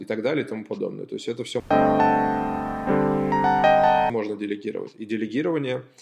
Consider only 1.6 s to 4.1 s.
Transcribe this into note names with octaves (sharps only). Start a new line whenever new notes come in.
G2 D3 A3 C4 D#5 G5
F#5 A5
D3 G3 C4
A#5
F#5 A5
D#5 G5
F#5 A5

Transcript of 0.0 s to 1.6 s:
так далее и тому подобное. То есть это все